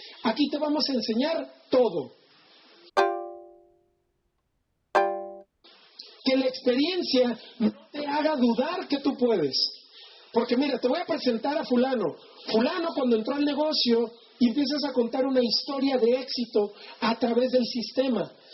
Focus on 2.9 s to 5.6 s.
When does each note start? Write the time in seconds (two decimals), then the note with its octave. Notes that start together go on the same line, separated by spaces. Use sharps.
2.97 F4 G4 D5
4.95 G3 F4 G5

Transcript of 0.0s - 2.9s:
aquí te vamos a enseñar todo.